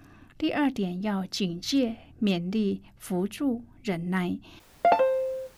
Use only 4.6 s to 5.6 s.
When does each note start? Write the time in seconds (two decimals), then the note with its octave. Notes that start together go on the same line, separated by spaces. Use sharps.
4.85 F5
4.92 A5
4.99 C5